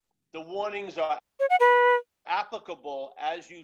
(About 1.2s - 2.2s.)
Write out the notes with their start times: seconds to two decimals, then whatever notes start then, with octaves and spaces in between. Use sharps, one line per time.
1.40 C#5
1.50 F#5
1.60 B4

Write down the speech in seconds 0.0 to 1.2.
the warnings are